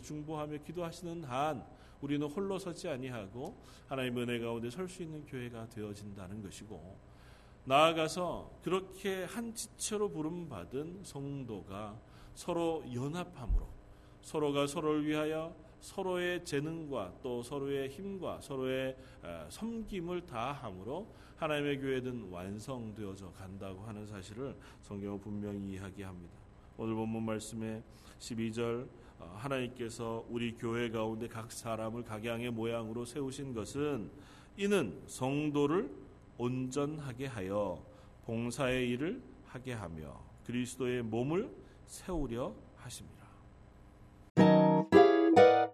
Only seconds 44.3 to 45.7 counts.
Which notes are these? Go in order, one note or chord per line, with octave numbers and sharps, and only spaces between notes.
D#3 F#3 C#4 A#4 D#5 A5
E4 G4 G#4 C#5 F5
A#4 B4 D5 D#5 F5 F#5